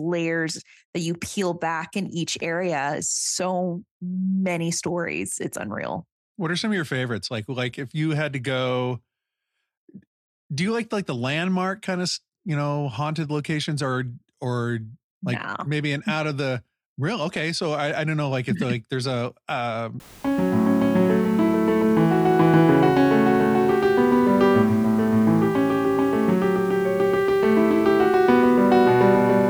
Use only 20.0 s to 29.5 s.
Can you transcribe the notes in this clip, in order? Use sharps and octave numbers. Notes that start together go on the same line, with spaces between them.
C#4
F#3
A2
C#4
C#4
F#3
A3
A3
E4
A3
A3
A3
E3
F#4
F#4
E3
E3
C#3
F#4
C#4
A3
F#4
A3
F#4
G4
G4
B3
B3
G3
G4
A2
A2
A2
A3
A2
E3
G4
C#4
G4
G4
C#4
A3
F#3
G4
G4
G4
C#5
G4
G4
G4
A3
E4
E4
G4
F#4
F#4
B3
B3
G3
F#4
B2
G3
B2
G3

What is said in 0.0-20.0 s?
layers that you peel back in each area so many stories it's unreal What are some of your favorites? Like like if you had to go, do you like like the landmark kind of you know haunted locations or or like No. maybe an out of the real? Okay, so I I don't know like if like there's a uh